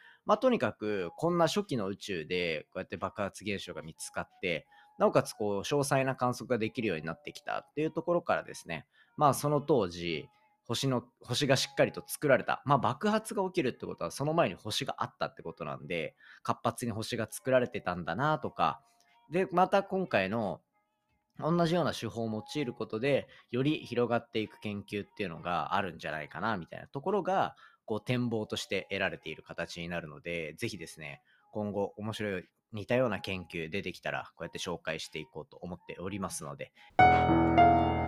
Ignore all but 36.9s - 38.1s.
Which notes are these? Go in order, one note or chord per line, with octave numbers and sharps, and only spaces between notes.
E1 F#5
E2
E1 F5